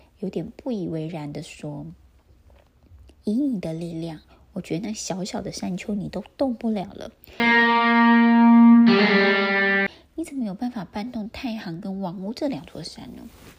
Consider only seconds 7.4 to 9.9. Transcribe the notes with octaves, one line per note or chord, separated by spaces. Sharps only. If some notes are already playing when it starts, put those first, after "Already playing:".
Already playing: A#3
G3
G#3
G3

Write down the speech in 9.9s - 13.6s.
你怎么有办法搬动太行跟王屋这两座山呢？”